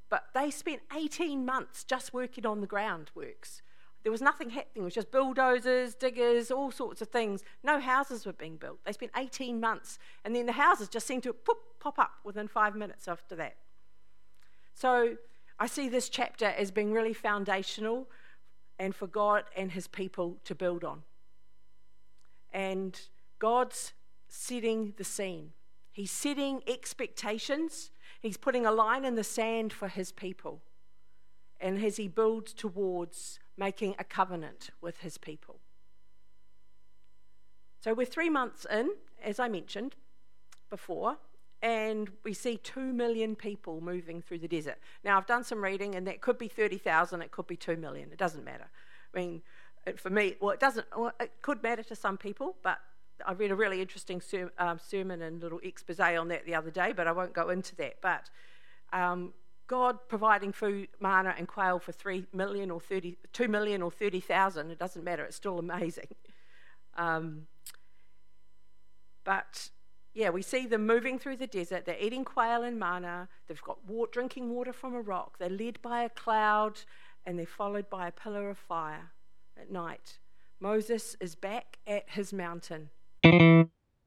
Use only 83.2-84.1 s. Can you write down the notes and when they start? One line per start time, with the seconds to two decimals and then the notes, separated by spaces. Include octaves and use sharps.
83.25 E3
83.32 F3
83.40 E3